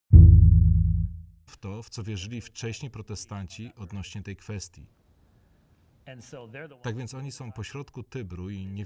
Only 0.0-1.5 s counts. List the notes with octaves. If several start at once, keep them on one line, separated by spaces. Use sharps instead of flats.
G#1 E2 E3